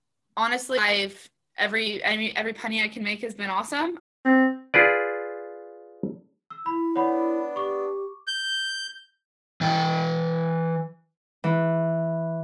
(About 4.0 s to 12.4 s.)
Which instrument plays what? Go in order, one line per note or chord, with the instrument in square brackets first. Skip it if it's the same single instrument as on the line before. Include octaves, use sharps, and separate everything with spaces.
[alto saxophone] C4
[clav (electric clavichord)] F4 G#4 B4 D5
[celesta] E6
[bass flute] E4 [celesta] B5
[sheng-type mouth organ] B3 D4 [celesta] C#5 F#5 B5
[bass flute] G4 [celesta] C#6 D6
[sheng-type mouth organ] G6
[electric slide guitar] E3 G5
[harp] E3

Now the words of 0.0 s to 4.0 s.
honestly, I've every I mean every penny I can make has been awesome.